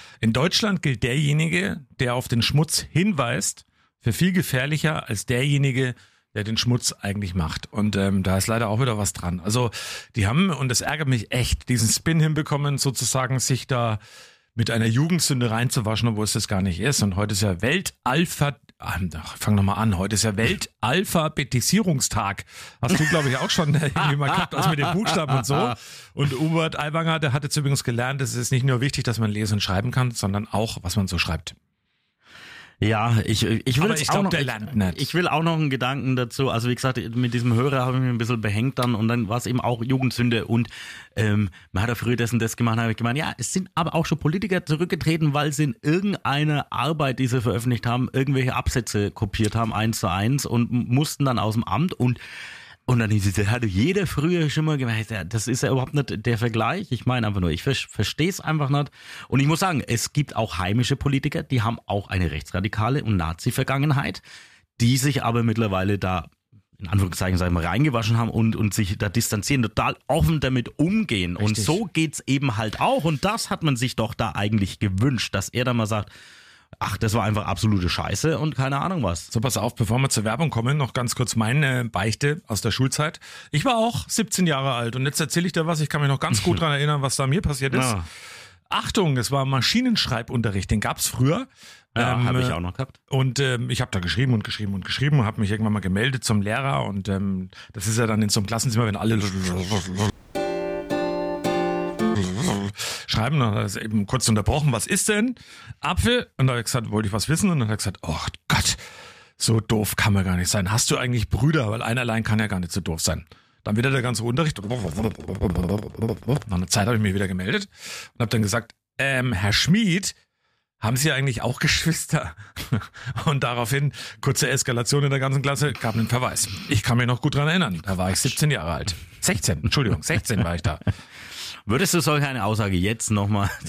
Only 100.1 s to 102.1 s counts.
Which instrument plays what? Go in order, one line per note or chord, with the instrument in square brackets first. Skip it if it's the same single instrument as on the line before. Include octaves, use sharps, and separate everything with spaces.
[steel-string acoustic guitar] F3 D4 G4
F3 D4 G4
F3 D4 G4
F3 A3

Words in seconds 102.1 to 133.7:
schreiben, dann hat er es eben kurz unterbrochen, was ist denn? Apfel? Und da habe ich gesagt, wollte ich was wissen? Und dann hat er gesagt, oh Gott, so doof kann man gar nicht sein. Hast du eigentlich Brüder? Weil einer allein kann ja gar nicht so doof sein. Dann wieder der ganze Unterricht. Nach einer Zeit habe ich mich wieder gemeldet und habe dann gesagt, ähm, Herr Schmid, haben Sie eigentlich auch Geschwister? Und daraufhin, kurze Eskalation in der ganzen Klasse, gab einen Verweis. Ich kann mich noch gut dran erinnern. Da war ich 17 Jahre alt. 16, Entschuldigung, 16 war ich da. Würdest du solch eine Aussage jetzt nochmal?